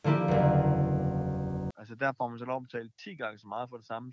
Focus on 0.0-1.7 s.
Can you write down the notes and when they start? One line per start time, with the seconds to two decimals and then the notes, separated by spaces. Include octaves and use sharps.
0.04 D3 F3 A#3 E4 G4
0.28 F#1 E2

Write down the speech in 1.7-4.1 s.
Altså der får man så lov at betale 10 gange så meget for det samme,